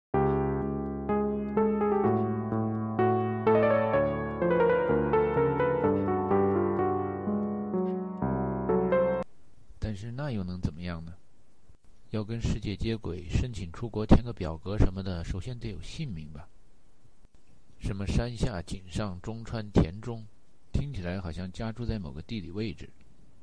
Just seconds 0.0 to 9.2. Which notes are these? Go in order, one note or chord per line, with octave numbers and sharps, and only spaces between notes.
C#2 G4
C#2
G#3 G#4
G#3 A4
G#4
G4
A2 F#4
A2
A2 F#4
A2 A4
D#5
D5
C#5
D2 C#5
F3 C5
B4
A#4
B4
D2 A#4
A4
C#3 A#4
B4
G2 A4
F#4
G2 G4
F4
G2 F#4
G#3
F#3
C2
F#3 A4
C5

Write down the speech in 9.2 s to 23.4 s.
但是那又能怎么样呢？要跟世界接轨，申请出国填个表格什么的，首先得有姓名吧？什么山下、井上、中川、田中，听起来好像家住在某个地理位置。